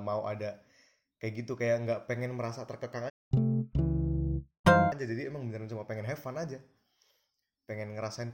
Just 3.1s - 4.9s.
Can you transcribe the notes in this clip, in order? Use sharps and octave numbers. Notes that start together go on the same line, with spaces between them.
C3 A3
C#2 E3
F#2 E3 G3 D#4 C5 F5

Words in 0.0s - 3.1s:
mau ada kayak gitu kayak nggak pengen merasa terkekang